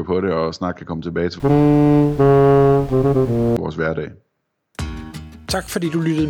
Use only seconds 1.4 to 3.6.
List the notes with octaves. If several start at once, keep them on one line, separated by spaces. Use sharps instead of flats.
C#3
D3
C#3
C3
C#3
C3
A#2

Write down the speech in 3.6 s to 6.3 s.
vores hverdag. Tak fordi du lyttede